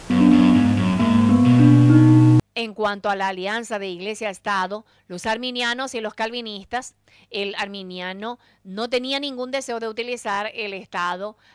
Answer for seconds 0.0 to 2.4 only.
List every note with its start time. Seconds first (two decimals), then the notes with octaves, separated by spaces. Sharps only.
0.10 F#2 B3
0.21 D4
0.31 F#2 B3
0.55 G#2
0.77 F#2
0.99 G#2 A#3
1.29 B3
1.45 B2
1.59 D4
1.89 D#4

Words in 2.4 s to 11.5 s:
en cuanto a la alianza de Iglesia-Estado, los arminianos y los calvinistas, el arminiano no tenía ningún deseo de utilizar el Estado